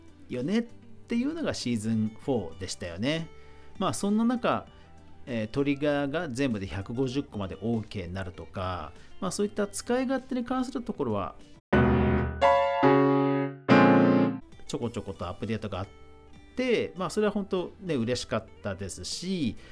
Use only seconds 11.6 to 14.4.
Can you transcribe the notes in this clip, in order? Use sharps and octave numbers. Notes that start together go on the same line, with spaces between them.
D#1 C#2 B2 F#6
C#5 F5 A5 B5
C#3 C#4 F#4 G#4
A#2 D3 F3 G#3 C4 C#4